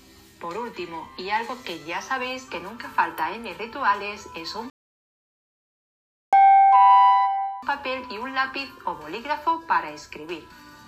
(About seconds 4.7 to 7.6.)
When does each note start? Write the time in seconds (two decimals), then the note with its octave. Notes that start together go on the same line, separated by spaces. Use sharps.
6.33 G5
6.73 B5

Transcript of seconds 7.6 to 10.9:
papel y un lápiz o bolígrafo para escribir.